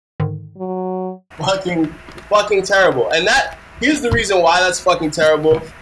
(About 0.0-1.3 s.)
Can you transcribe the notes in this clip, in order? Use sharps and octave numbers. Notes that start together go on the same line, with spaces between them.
G#2 D3 D#3
F#3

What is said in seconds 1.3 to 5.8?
fucking fucking terrible. And that here's the reason why that's fucking terrible